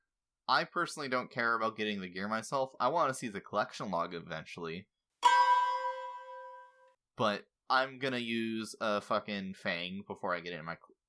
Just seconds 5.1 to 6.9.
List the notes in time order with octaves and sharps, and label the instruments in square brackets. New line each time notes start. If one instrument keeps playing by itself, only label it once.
[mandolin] C5 B5 C#6